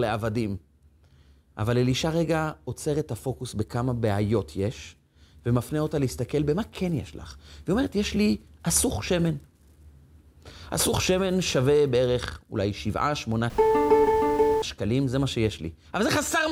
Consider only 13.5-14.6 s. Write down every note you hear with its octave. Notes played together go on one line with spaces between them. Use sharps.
A4
D4
A4
A4
D4
A4